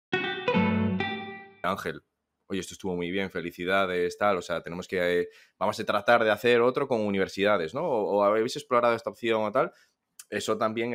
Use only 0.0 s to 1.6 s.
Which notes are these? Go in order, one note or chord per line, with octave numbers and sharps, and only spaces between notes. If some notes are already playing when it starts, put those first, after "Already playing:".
F#4
G4
B4
G2 F#3 A3 A4
G4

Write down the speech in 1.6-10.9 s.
Ángel, oye, esto estuvo muy bien, felicidades, tal, o sea, tenemos que, eh, vamos a tratar de hacer otro con universidades, ¿no? O, habéis explorado esta opción o tal. Eso también